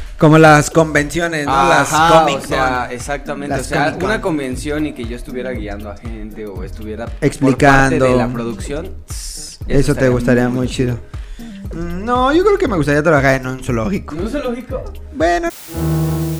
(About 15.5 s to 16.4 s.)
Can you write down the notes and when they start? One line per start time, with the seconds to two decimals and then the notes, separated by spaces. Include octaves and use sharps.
15.70 D#2 E3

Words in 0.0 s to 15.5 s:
Como las convenciones, ¿no? las Ajá, Comic o sea, exactamente, Las o sea, una convención y que yo estuviera guiando a gente o estuviera por Explicando. parte de la producción. Eso te gustaría muy chido. Mm, No, yo creo que me gustaría trabajar en un zoológico. ¿No es lógico? Bueno,